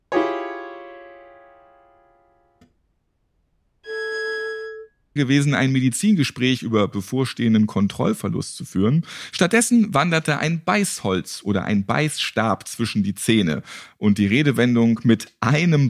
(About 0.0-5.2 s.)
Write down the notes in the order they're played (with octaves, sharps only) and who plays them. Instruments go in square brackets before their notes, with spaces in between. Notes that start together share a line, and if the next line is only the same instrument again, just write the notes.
[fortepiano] E4 F4 G4 G#4 C#5
[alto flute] A4 [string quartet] G#6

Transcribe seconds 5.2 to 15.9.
gewesen, ein Medizingespräch über bevorstehenden Kontrollverlust zu führen. Stattdessen wanderte ein Beißholz oder ein Beißstab zwischen die Zähne und die Redewendung mit einem